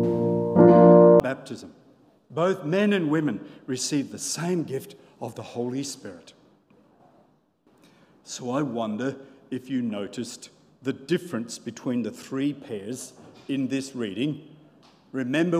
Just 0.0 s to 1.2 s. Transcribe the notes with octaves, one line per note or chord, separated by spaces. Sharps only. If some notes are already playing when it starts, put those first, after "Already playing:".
Already playing: A#2 F3 A#3 D4
F3 A#3 D4 F4